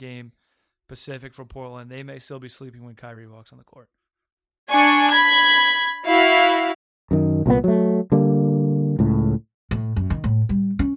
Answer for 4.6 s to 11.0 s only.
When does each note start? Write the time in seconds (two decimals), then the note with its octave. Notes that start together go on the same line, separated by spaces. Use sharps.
4.71 D4 G#5 C#6
5.11 B5 G#6
6.06 E4 F#4 F5
7.11 F#2 D#3
7.46 C2 A#2 E3 B3
7.64 F#3 A3
8.12 D3 G3 A#3
8.99 C#2 A2
9.71 A2
9.96 F#2
10.10 D#3
10.24 A2
10.49 G3
10.79 C#4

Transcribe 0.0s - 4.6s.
game Pacific for Portland. They may still be sleeping when Kyrie walks on the court.